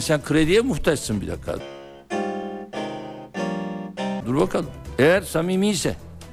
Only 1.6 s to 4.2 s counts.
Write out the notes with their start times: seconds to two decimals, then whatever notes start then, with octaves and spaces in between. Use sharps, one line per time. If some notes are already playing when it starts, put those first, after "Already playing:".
Already playing: C#2 C#3 G#3
2.10 G#2 G3 C#4 F4
2.73 C#2 C3 D#3 G#3
3.35 G2 F3 A#3 C#4
3.97 C3 G3 C4 D#4